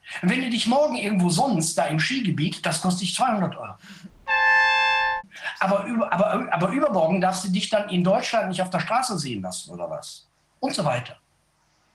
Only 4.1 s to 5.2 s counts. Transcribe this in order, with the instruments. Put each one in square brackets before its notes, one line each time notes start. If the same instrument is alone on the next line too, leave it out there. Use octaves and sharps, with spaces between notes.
[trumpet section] C5 G#5 A5